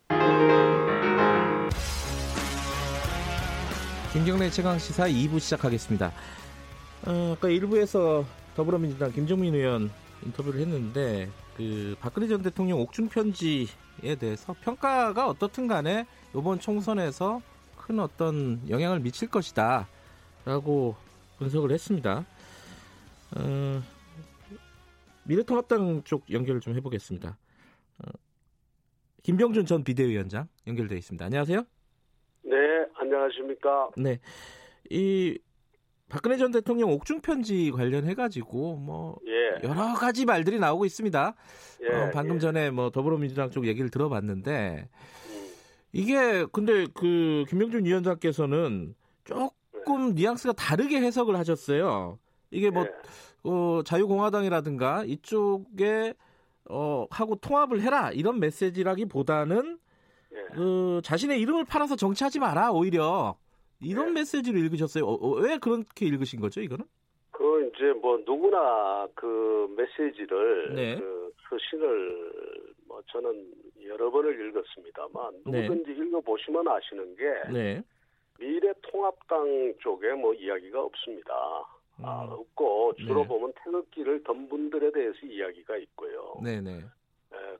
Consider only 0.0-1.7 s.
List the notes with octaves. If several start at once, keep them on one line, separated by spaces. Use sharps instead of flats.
D#2 F4 G#4
G#4 C5
D#3
C5
D#3 A#4
G#4 C5
D#2
D#3
G#1
G#2 F#4 A#4
G#1 G#4 C5
F2
D#3